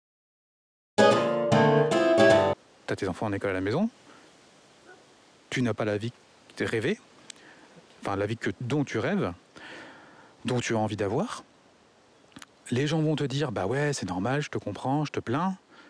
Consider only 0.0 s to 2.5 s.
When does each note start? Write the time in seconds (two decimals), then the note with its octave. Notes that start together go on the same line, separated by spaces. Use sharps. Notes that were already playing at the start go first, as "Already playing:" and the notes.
0.98 C#4 G#4 B4 C#5 D#5
1.11 D3 F3 A#3
1.52 D3 D#3 A3 A#3 C4
1.91 B3 C4 E4 F4
2.18 D#4 E4 G4 C#5
2.30 G2 D3 B3